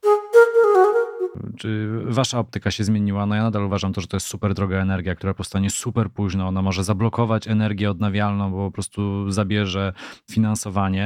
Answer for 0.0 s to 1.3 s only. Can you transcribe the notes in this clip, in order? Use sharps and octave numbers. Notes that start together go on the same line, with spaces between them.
G#4
A#4
A#4
G#4
F#4
G#4
A#4
F#4